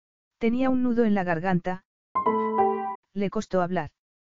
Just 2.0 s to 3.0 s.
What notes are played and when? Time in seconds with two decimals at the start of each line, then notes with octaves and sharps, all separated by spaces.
2.15 C6
2.26 A3 B5
2.58 G4